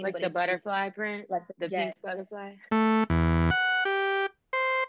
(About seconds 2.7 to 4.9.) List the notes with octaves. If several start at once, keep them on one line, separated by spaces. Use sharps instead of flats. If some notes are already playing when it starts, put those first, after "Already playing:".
A3
E2
F#5
G4
C5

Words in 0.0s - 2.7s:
Like but the butterfly print, like the yes, pink butterfly.